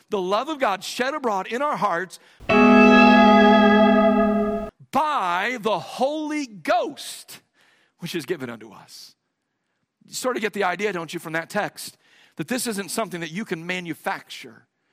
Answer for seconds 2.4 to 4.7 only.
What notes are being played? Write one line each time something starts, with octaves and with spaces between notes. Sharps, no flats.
G3 G#3 B3 F#4 G#4 E5